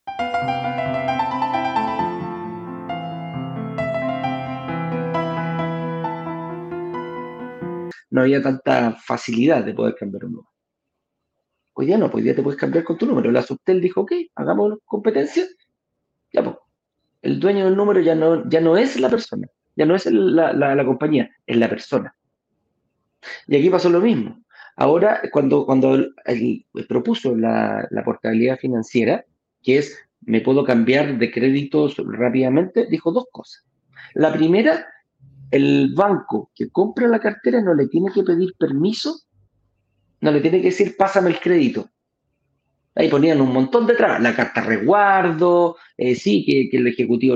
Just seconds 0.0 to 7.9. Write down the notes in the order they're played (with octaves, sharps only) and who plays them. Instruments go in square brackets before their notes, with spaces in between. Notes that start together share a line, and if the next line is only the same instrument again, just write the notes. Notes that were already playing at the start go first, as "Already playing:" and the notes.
[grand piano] G5
B3 F5
F5
C3
G5
B3 F5
E5
C3
E5
C4 G5
A5
C4 B5
A5
E4 G5
G5
A3 A5
B5
F3 A5
F3
A2
C4
E3 F5
E3
C3
A3
C3 E5
E5
C4
F5
C3 G5
C4
E3
B3
E4 B5
E3
E4
B3
E3 A5
E4
F4
F4
B3 B5
B3
B3
F3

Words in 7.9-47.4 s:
no había tanta facilidad de poder cambiar un número. Hoy día no, pues hoy día te puedes cambiar con tu número. La Subtel dijo, ok, hagamos competencia. Ya, pues, el dueño del número ya no, ya no es la persona, ya no es la, la, compañía, es la persona. Y aquí pasó lo mismo. Ahora, cuando, cuando propuso la, la, portabilidad financiera, que es me puedo cambiar de créditos rápidamente, dijo dos cosas. La primera, el banco que compra la cartera no le tiene que pedir permiso, no le tiene que decir pásame el crédito. Ahí ponían un montón de trabas, la carta resguardo, eh, sí, que, que, el ejecutivo